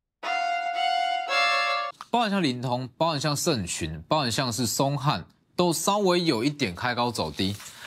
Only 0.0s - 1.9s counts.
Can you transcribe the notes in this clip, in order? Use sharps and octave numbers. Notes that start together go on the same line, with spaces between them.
F5 F#5
F5 F#5
C#5 D5 F5 E6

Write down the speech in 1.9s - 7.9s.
包含像灵通，包含像盛群，包含像是松汉，都稍微有一点开高走低，